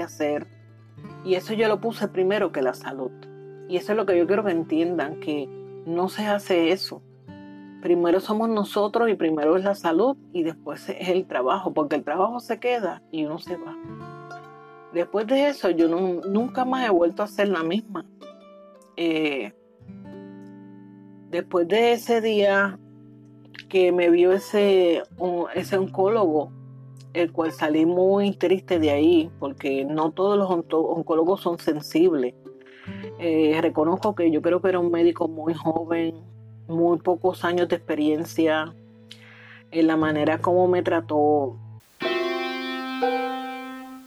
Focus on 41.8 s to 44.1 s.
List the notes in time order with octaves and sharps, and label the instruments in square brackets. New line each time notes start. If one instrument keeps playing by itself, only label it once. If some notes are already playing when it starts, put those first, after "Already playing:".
[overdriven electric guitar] C4 [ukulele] F4 F#4 E5
[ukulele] B4 G5